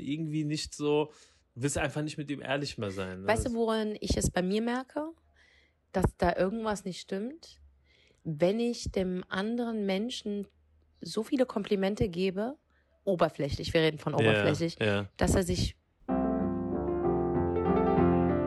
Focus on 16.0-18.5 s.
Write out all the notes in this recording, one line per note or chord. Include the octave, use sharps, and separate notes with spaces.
C2 C3 F3 C4
A3
G2 F3 C4
D2 D3 F3 D4
F4
D2 C3 F3 G4
F2 F3
A4
C2 C3 F3 G4
A4
G4
F2 C3 F3 F4
C4
C3 F3 D4